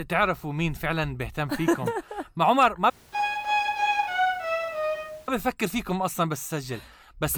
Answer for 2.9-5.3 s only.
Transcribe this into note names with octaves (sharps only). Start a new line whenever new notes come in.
G#5
G#5
G#5
F#5
E5
D#5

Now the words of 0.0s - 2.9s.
تعرفوا مين فعلا بيهتم فيكم. ما عمر ما